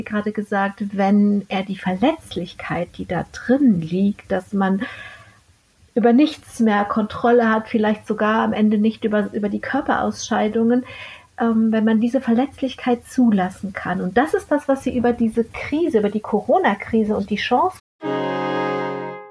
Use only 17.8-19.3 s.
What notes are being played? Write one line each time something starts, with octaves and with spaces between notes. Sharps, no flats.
C#3 F#3 D#4 G#4 C5